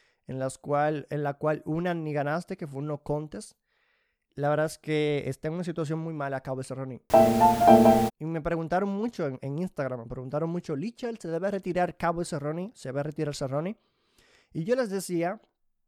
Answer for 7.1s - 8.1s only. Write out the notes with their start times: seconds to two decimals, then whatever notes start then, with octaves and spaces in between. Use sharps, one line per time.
7.13 A#2 A3 E5 G5
7.40 F5 A5
7.60 F5
7.67 A#2 A3 E5 G5
7.85 E5 G5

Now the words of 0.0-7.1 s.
en las cual, en la cual una ni ganaste, que fue un no contest. La verdad es que está en una situación muy mala Cabo Cerrone.